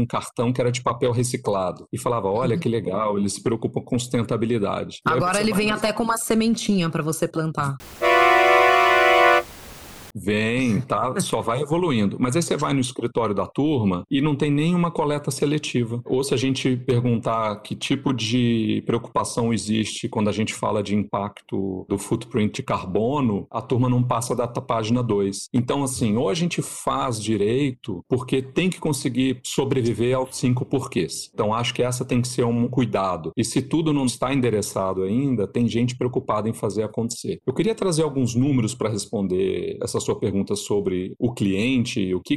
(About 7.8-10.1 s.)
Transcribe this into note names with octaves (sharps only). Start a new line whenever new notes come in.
F4 F#4 B4 D5 E5 F#5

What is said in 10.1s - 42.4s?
Vem, tá? Só vai evoluindo. Mas aí você vai no escritório da turma e não tem nenhuma coleta seletiva. Ou se a gente perguntar que tipo de preocupação existe quando a gente fala de impacto do footprint de carbono, a turma não passa da página 2. Então, assim, ou a gente faz direito, porque tem que conseguir sobreviver aos cinco porquês. Então, acho que essa tem que ser um cuidado. E se tudo não está endereçado ainda, tem gente preocupada em fazer acontecer. Eu queria trazer alguns números para responder essa sua pergunta sobre o cliente, o que